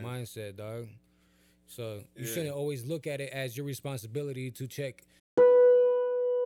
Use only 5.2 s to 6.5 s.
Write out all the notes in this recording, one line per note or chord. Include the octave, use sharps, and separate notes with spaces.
B4